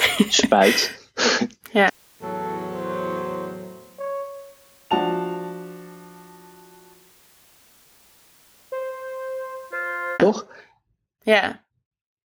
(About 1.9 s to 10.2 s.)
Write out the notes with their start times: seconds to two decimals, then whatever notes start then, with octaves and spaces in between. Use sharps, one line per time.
2.22 E2 A2 F#3 A4
2.73 C5
3.98 C#5
4.91 F3 D4 F#4 A5 F7
8.72 C5
9.73 F4 C5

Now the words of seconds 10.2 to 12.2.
Toch? Ja.